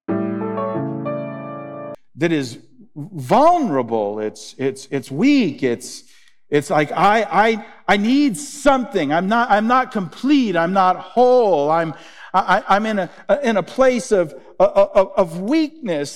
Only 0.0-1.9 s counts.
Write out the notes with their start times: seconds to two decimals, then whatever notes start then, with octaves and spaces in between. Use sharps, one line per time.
0.08 A2 G3
0.41 A4
0.57 C#5
0.74 C#3 E3 A3
1.05 D5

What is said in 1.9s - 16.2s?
that is vulnerable. It's, it's, it's weak. It's, it's like, I, I, I need something. I'm not, I'm not complete. I'm not whole. I'm, I, I'm in a, in a place of, of, of weakness.